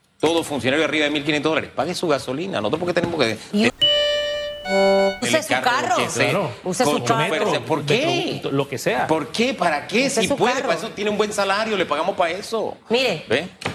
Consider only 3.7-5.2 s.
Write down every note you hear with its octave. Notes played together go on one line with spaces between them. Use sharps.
D5 A#6 F#7
G3 F#5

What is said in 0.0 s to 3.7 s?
Todo funcionario arriba de 1.500 dólares, pague su gasolina, no porque tenemos que y tener